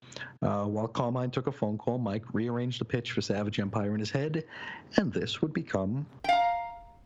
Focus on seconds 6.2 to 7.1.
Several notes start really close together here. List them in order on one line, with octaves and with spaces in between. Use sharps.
G5 F5 A#5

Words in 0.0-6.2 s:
Uh, while Carmine took a phone call, Mike rearranged the pitch for Savage Empire in his head, and this would become